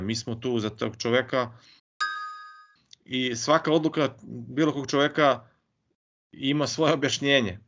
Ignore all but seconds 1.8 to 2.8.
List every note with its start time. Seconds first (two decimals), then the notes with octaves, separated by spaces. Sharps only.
2.01 D#6 G6 G#6